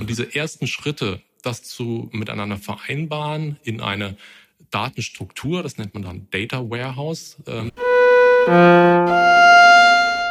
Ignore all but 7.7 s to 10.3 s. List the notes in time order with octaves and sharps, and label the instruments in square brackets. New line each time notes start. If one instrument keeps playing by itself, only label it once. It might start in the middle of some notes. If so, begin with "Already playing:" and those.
[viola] B4
F3
F5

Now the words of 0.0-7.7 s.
Und diese ersten Schritte, das zu miteinander vereinbaren in eine Datenstruktur, das nennt man dann Data Warehouse, ähm,